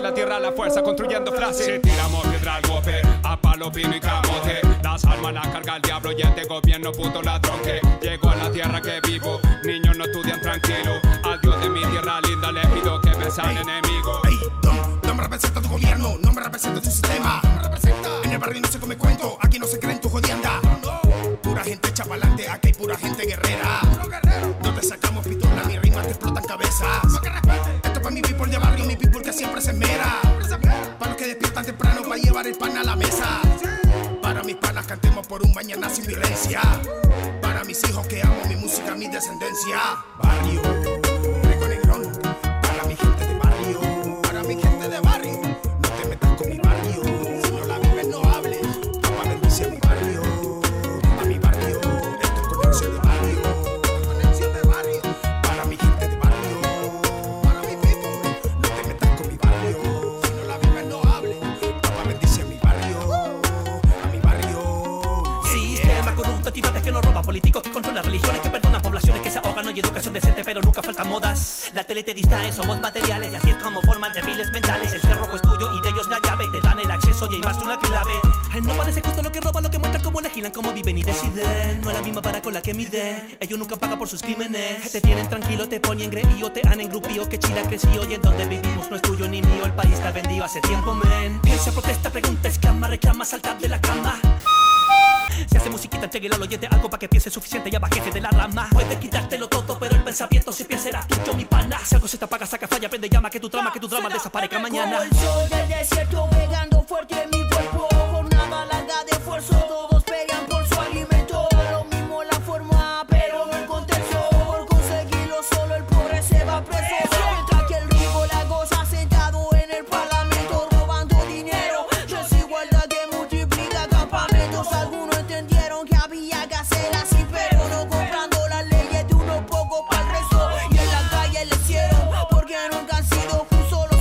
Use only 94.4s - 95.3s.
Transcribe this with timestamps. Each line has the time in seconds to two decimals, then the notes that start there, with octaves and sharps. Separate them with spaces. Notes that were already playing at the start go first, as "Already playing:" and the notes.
94.46 D#6
94.89 G5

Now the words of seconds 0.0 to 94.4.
La tierra la fuerza Construyendo frases. Si tiramos piedra al golpe A palo, pino y camote. Las armas la carga el diablo Y este gobierno puto ladrón que Llegó a la tierra que vivo. Niños no estudian tranquilo. Al Dios de mi tierra linda le pido que me salga enemigo No me representa tu gobierno, no me representa tu sistema. En no se come cuento, aquí no se creen tu jodienda. Pura gente chapalante, aquí hay pura gente guerrera. No te sacamos pistola, mi rima te explotan cabezas. Esto es para mi people de barrio, mi people que siempre se mera. Para los que despiertan temprano para llevar el pan a la mesa. Para mis panas cantemos por un mañana sin violencia. Para mis hijos que amo mi música, mi descendencia. Barrio, ahogan, no hay educación decente, pero nunca faltan modas. La tele te distrae, somos materiales, y así es como forman débiles mentales. El cerrojo es tuyo y de ellos la llave, te dan el acceso y hay más una clave. No parece justo lo que roban, lo que muestran, cómo legislan, cómo viven y deciden. No es la misma para con la que mide, ellos nunca pagan por sus crímenes. Te tienen tranquilo, te ponen grillo, te han engrupío, que Chile creció y en donde vivimos no es tuyo ni mío, el país está vendido hace tiempo, men. Piensa, protesta, pregunta, exclama, reclama, salta de la cama.